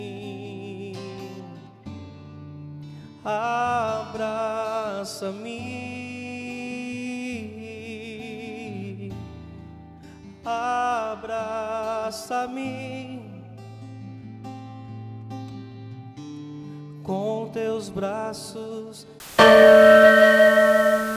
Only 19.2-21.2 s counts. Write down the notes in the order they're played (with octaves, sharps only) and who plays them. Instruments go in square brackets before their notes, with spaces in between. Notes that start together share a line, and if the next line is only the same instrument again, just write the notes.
[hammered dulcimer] A3 [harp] D5 [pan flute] D#5